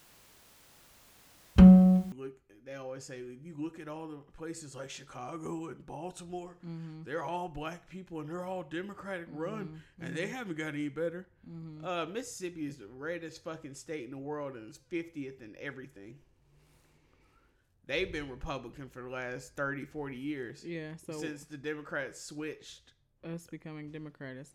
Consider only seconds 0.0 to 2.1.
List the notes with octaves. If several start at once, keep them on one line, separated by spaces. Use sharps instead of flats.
F#3